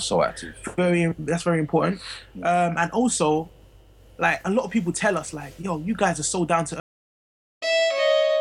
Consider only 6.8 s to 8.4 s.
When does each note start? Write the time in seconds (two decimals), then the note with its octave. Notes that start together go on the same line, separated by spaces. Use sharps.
7.63 E5
7.92 C#5 D#5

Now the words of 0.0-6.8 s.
so active very that's very important um and also like a lot of people tell us like yo you guys are so down to